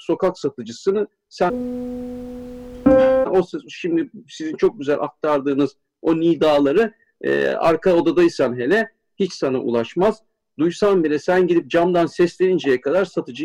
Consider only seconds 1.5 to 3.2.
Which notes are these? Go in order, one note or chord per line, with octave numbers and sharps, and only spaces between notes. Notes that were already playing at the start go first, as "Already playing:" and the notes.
Already playing: B3
C4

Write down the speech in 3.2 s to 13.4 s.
o şimdi sizin çok güzel aktardığınız o nidaları e, arka odadaysan hele hiç sana ulaşmaz. Duysan bile sen gidip camdan sesleninceye kadar satıcı